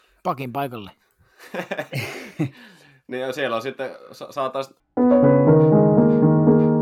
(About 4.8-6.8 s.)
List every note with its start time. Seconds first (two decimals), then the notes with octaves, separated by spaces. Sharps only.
4.97 B3 B4
5.11 C#5
5.22 C#3 B4
5.47 D#3 A#4
5.72 G#3
5.97 A#3
6.22 D#3
6.46 A#3 G#4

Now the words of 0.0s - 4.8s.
Pakin paikalle. niin siellä on sitten, saataisiin